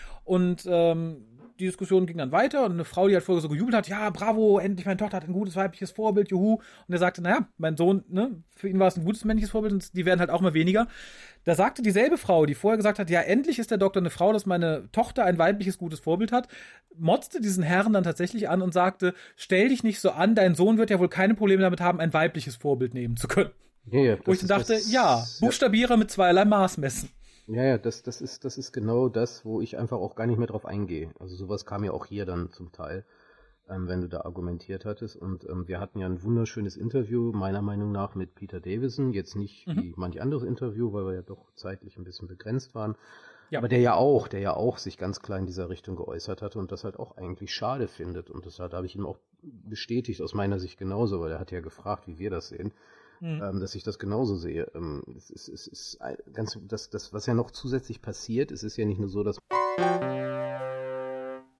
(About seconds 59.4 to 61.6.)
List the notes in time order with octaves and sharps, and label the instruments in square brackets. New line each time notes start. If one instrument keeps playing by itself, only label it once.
[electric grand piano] F#4 B5 C6 [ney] D5
[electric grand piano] F3 F#4 G5
C3
[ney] C5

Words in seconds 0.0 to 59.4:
Und ähm, die Diskussion ging dann weiter und eine Frau, die halt vorher so gejubelt hat, ja, bravo, endlich meine Tochter hat ein gutes weibliches Vorbild, juhu. Und er sagte, naja, mein Sohn, ne, für ihn war es ein gutes männliches Vorbild und die werden halt auch mal weniger. Da sagte dieselbe Frau, die vorher gesagt hat, ja, endlich ist der Doktor eine Frau, dass meine Tochter ein weibliches gutes Vorbild hat, motzte diesen Herrn dann tatsächlich an und sagte, stell dich nicht so an, dein Sohn wird ja wohl keine Probleme damit haben, ein weibliches Vorbild nehmen zu können. Ja, ja, Wo ich dann dachte, das, ja, Buchstabiere mit zweierlei Maß messen. Ja, ja, das, das ist, das ist genau das, wo ich einfach auch gar nicht mehr drauf eingehe. Also sowas kam ja auch hier dann zum Teil, ähm, wenn du da argumentiert hattest. Und ähm, wir hatten ja ein wunderschönes Interview, meiner Meinung nach, mit Peter Davison. Jetzt nicht Mhm. wie manch anderes Interview, weil wir ja doch zeitlich ein bisschen begrenzt waren. Ja. Aber der ja auch, der ja auch sich ganz klar in dieser Richtung geäußert hatte und das halt auch eigentlich schade findet. Und das hat, habe ich ihm auch bestätigt, aus meiner Sicht genauso, weil er hat ja gefragt, wie wir das sehen ähm, dass ich das genauso sehe. Ähm, es ist, es ist ganz, das, das, was ja noch zusätzlich passiert, es ist ja nicht nur so, dass